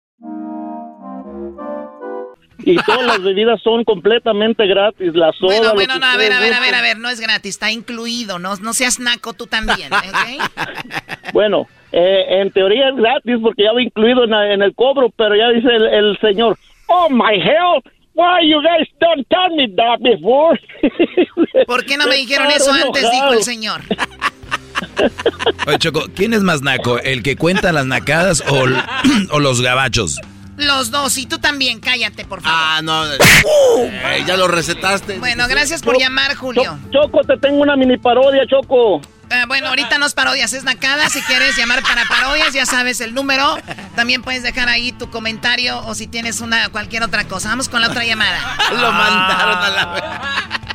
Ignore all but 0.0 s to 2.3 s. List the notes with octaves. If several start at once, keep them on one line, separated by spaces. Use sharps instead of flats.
G#3 A#3 D#4
G3 A#3 C4
C#2
A3 B3 D4 C5 D5
A#3 D4 F4 G4 B4